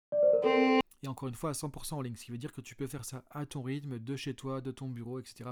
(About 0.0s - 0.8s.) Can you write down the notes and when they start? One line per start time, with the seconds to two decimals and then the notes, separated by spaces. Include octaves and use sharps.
0.12 D5
0.23 C5
0.33 A#4
0.44 C4 A4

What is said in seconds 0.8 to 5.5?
et encore une fois à 100% en ligne, ce qui veut dire que tu peux faire ça à ton rythme, de chez toi, de ton bureau, etc.